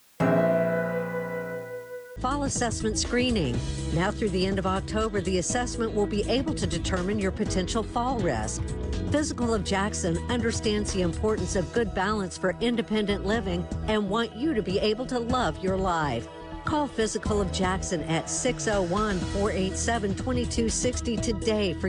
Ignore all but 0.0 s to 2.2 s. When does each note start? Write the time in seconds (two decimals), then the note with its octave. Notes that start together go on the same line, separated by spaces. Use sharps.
0.20 A#1 C4 B4 E5